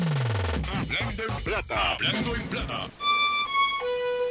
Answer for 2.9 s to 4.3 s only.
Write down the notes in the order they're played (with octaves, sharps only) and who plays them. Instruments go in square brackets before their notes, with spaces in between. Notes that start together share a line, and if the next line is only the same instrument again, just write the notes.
[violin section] D6
C#6
B4